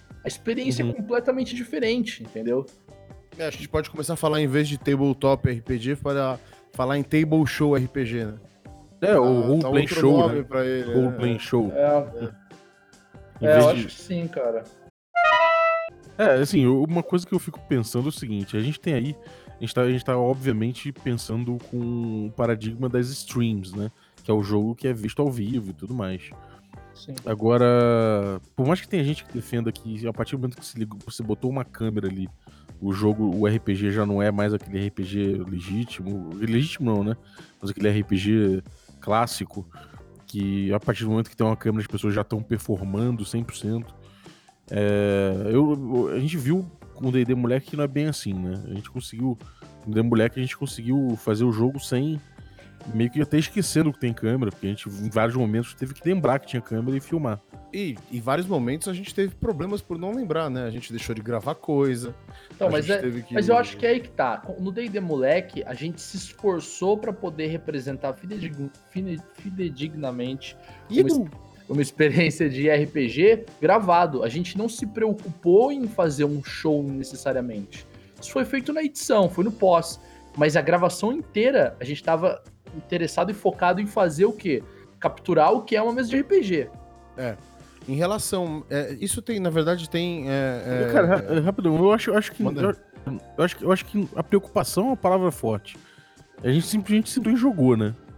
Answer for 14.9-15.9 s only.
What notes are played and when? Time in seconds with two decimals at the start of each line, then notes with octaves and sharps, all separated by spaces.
15.16 F5
15.24 D#5
15.32 B5
15.40 E5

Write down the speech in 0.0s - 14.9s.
A experiência é uhum. é completamente diferente, entendeu? É, a gente pode começar a falar, em vez de tabletop RPG, para falar em table show RPG, né? É, o ah, role tá show, né? Ele, role é. show. É, é eu acho que sim, cara.